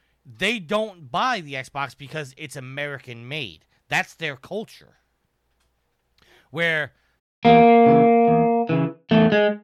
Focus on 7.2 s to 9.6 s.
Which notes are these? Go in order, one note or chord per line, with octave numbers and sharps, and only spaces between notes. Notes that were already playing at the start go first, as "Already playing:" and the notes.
E2 A#3
C#3 E3
E2
C#3 E3
E2 A3
G#3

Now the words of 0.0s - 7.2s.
they don't buy the Xbox because it's American made. That's their culture. Where